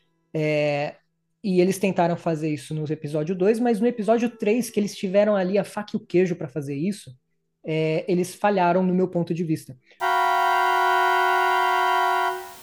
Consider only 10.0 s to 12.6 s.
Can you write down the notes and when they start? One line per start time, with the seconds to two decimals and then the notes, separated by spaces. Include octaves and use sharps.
10.01 F#4 F5 G5 A#5 B5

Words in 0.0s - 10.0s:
É, e eles tentaram fazer isso no episódio 2, mas no episódio 3, que eles tiveram ali a faca e o queijo para fazer isso, é, eles falharam no meu ponto de vista.